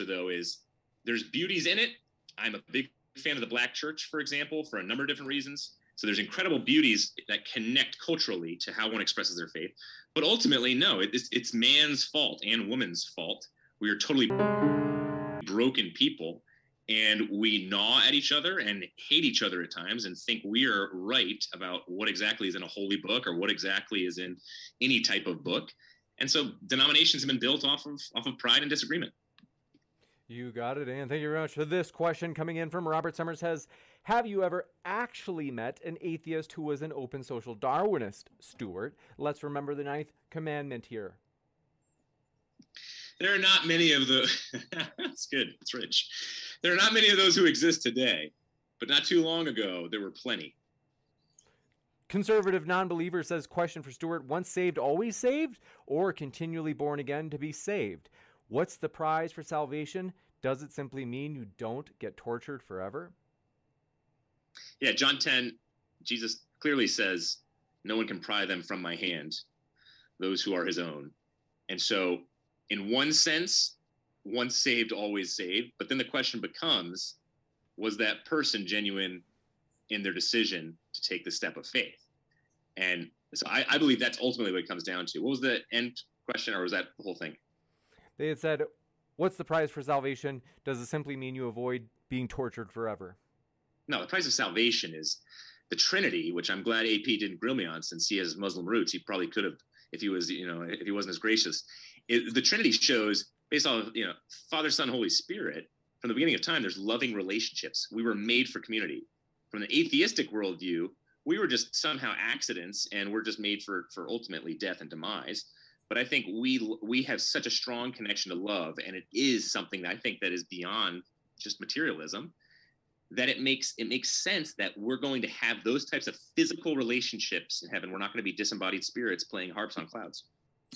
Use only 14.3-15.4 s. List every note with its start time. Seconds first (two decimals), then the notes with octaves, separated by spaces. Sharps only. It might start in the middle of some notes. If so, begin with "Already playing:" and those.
Already playing: C3 G3
14.39 G#3
14.62 D3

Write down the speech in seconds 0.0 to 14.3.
though, is there's beauties in it. I'm a big fan of the Black church, for example, for a number of different reasons. So there's incredible beauties that connect culturally to how one expresses their faith. But ultimately, no, it's, it's man's fault and woman's fault. We are totally